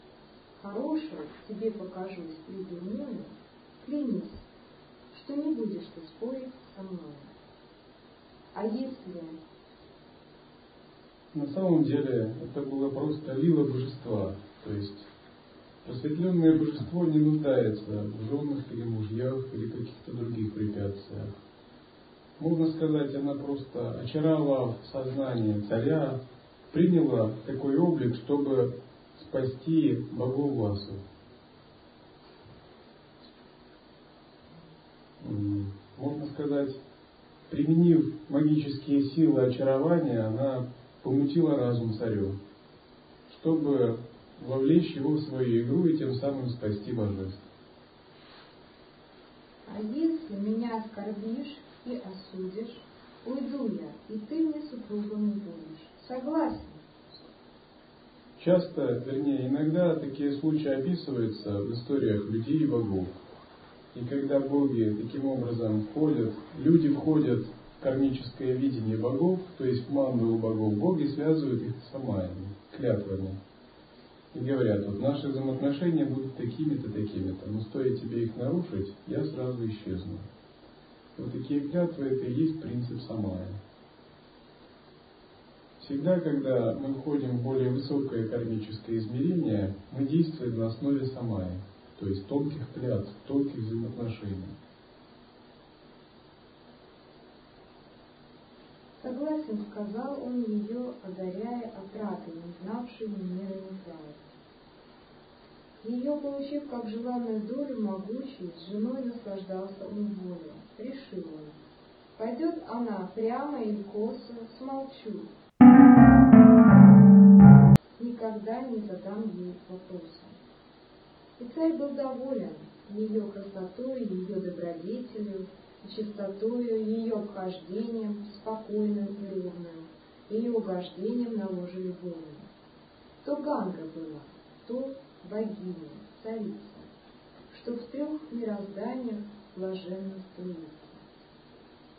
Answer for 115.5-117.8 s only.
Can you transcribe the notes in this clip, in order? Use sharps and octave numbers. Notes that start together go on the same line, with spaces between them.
B3 C#4
C4
B3 C#4
C2 C3 A#3 C4
A3 B3
A#3
D2 C#3 G3 A3
D2 C#3